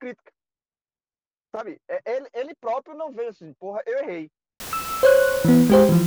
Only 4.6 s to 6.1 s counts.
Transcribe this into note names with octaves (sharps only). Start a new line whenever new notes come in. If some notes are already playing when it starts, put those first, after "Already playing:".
E6
C5 C#5 F#6
E3 B3
G#3 G4 C5
E3 F3